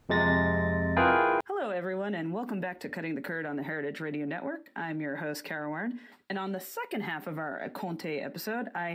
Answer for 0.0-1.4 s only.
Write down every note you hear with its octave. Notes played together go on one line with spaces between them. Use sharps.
F2 C3 G#3 A6 A#6
E4 F4 G#4 A#4 B4 G5